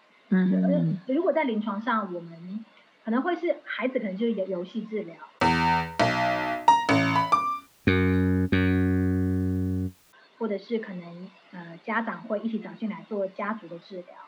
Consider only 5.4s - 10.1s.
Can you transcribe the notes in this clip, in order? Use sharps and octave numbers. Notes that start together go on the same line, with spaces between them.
E2
B1
A#5
A1
B5
D6
F#2
F#2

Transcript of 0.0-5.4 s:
嗯，如果在临床上，我们可能会是孩子可能就是游游戏治疗，